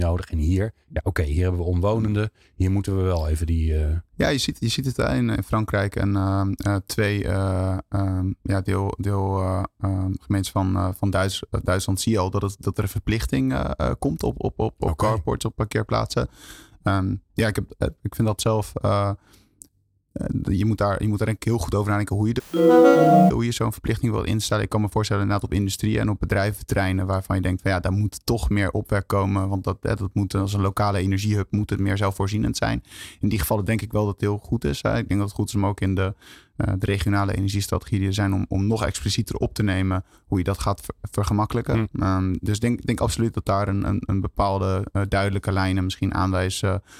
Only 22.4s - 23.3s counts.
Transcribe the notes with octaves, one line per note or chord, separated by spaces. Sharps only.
F3 E4 B4
B3
C#4
D#3 F5
F#3 D#5